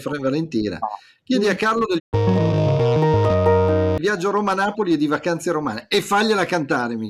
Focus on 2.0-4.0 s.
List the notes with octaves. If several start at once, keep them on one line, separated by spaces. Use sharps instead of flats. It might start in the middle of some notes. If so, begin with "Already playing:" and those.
G#2 A#4
F#3
E3 D#5
D#3 D#5
C#3
B2 A#4
D#3
A#4
G#2
D#5
F#2
A#4
D#4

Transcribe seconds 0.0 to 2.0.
Fra Valentina. Chiedi a Carlo del